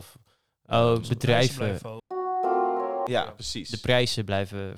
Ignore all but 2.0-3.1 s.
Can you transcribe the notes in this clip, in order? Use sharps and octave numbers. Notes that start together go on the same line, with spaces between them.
F#4
A3 A#3 C4 F4
A#4 C#5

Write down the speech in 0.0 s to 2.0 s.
Of, Oh, eh, de bedrijven.